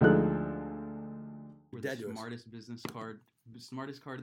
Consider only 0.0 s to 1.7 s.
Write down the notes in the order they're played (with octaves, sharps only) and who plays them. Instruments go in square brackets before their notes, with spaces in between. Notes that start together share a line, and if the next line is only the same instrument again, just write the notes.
[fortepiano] D2 F3 G#3 D#4 A4 F#6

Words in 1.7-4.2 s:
we're the smartest business card, smartest card in